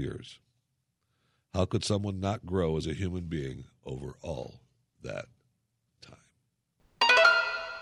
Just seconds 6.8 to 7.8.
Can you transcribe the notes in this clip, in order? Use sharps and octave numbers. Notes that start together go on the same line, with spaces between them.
A#5
B4
E5
F6